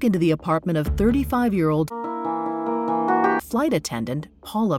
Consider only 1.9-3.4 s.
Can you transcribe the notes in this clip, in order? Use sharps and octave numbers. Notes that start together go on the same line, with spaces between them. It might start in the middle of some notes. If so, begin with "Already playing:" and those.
Already playing: A#3
E4
E3
E4
A#3
E3
A#3 F#4
G4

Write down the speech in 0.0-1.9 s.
into the apartment of 35 year old